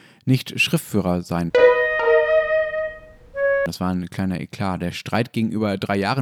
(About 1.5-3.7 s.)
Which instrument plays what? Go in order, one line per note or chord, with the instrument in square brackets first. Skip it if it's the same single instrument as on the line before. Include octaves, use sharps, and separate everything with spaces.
[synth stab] B4 [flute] D#5
[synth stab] A#4
[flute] C#5